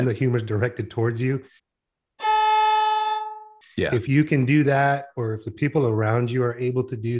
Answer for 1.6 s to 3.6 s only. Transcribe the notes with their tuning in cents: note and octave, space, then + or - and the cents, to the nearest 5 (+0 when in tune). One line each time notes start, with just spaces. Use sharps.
A4 -40 A5 +0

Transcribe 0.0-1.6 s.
when the humor is directed towards you.